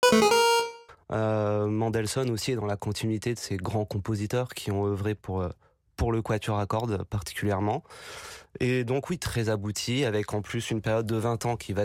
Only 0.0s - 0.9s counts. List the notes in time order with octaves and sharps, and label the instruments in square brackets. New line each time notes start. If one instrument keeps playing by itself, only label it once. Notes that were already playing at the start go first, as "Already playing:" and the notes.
[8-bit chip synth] B4
A3
G#4
A#4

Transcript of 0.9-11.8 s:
Mendelssohn aussi est dans la continuité de ces grands compositeurs qui ont œuvré pour pour le quatuor à cordes particulièrement. Et donc oui, très abouti, avec en plus une période de 20 ans qui va